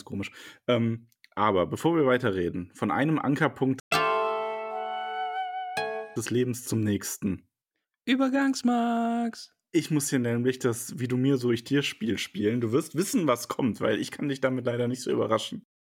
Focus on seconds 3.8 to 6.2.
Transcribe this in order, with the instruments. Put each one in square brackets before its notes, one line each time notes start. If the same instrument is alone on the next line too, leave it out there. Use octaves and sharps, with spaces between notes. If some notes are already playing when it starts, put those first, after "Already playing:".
[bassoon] A3 [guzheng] F4 G4 F5 [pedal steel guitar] A4 E5
[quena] F#5
[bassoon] A3 [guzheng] G#5